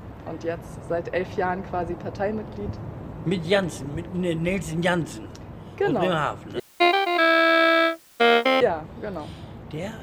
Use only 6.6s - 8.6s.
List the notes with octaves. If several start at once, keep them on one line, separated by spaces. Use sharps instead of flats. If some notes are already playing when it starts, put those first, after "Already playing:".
F4
G4
F4
E4
A#3
C4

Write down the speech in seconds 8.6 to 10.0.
Ja, genau. Der,